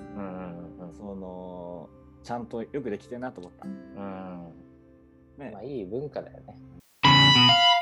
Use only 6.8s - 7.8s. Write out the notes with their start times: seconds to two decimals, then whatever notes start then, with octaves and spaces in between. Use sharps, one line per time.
7.05 E2 C#3 B5
7.35 B2
7.49 F5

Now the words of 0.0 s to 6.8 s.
うん、うんうん。そのちゃんとよくできてるなと思った、うん。ね。まあいい文化だよね。